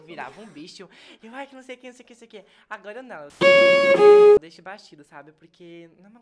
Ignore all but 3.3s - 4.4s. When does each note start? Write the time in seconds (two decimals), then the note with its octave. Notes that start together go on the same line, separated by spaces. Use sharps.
3.42 C#5
3.98 G#4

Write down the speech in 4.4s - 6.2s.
deixo batido, sabe? Porque não é uma